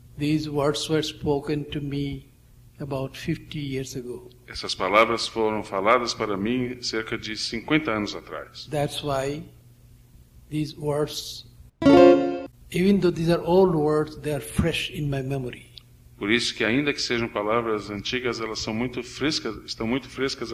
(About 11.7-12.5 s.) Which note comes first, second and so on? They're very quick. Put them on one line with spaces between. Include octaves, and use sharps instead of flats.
E4 C#4 A4 F4 C5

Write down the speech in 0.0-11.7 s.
These words were spoken to me about 50 years ago. Essas palavras foram faladas para mim cerca de 50 anos atrás. That's why these words,